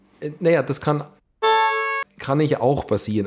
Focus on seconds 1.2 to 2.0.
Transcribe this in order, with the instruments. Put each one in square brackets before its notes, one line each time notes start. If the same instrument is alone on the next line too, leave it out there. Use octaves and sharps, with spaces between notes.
[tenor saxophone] A4 [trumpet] C#5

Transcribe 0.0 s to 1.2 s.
Äh, naja, das kann,